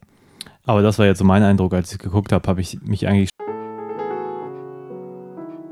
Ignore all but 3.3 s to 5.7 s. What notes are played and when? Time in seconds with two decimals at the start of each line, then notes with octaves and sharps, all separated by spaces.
3.39 G#4
3.47 A2 A4
3.78 G#4
3.89 A4
3.94 E3 B3 G#4
4.11 F#4
4.42 C#3
4.90 F#3 B3
5.37 D#3 E4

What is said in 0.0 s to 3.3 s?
aber das war jetzt so mein Eindruck, als ich geguckt habe, habe ich mich eigentlich